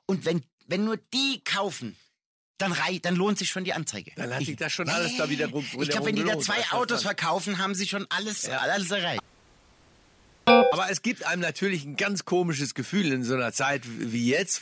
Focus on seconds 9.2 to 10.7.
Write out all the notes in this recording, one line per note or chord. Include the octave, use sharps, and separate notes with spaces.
A#3 B4 C5 G5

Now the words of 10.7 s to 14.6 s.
Aber es gibt einem natürlich ein ganz komisches Gefühl in so einer Zeit wie jetzt,